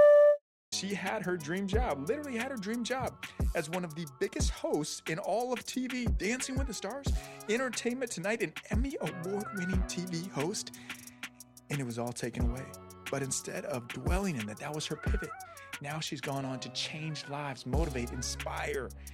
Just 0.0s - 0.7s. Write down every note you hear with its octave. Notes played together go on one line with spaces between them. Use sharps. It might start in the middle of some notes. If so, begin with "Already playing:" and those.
Already playing: D5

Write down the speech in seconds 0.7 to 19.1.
She had her dream job, literally had her dream job as one of the biggest hosts in all of TV, Dancing with the Stars, Entertainment Tonight, an Emmy award winning TV host. And it was all taken away. But instead of dwelling in that, that was her pivot. Now she's gone on to change lives, motivate, inspire,